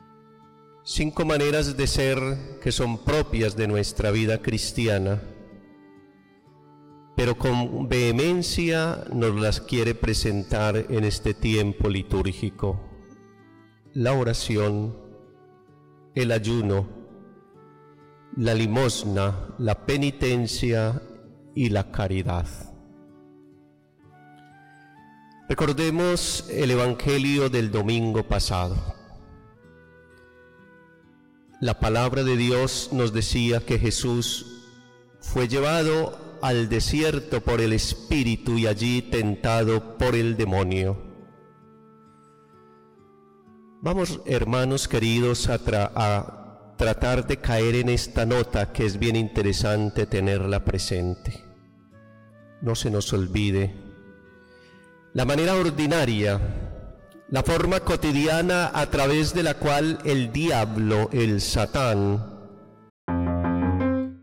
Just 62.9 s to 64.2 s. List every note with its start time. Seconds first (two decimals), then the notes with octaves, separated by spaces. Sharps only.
63.08 F2
63.27 F2
63.44 F2
63.62 F#2
63.80 C4